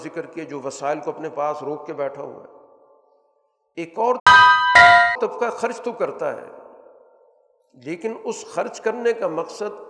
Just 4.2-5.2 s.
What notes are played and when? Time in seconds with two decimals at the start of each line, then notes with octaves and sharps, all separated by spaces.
4.27 B5 D#6 G6
4.75 F5 B5 A#6 B6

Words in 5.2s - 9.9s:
طبقہ خرچ تو کرتا ہے، لیکن اس خرچ کرنے کا مقصد